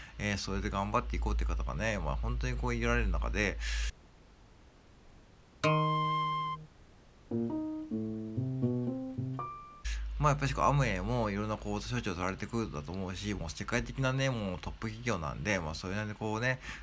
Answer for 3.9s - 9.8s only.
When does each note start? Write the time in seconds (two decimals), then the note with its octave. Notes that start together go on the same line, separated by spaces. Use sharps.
5.64 D#3 C6
7.31 A#2
7.50 D#4
7.91 A2
8.37 C3
8.62 B2
8.87 C4
9.18 C3
9.39 D6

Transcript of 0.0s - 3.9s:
えー、それで頑張っていこうって方がね、まあ本当にこういられる中で、